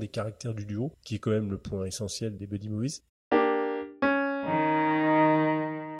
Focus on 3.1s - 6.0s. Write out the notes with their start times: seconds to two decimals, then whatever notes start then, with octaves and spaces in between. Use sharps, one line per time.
3.31 A#3 D4 G4
4.02 C#4
4.47 D#3